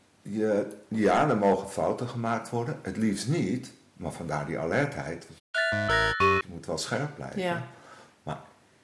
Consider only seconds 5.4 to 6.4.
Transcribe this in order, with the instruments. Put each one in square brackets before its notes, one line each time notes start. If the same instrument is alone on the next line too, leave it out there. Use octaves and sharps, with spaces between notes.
[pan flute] E5 [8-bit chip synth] F6 [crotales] F#6 A6
[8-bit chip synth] G#2
[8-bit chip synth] A1 A#4 G#6 [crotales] E6 F#6 A#6
[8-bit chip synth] F#2 [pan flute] G4 [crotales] C#6 D#7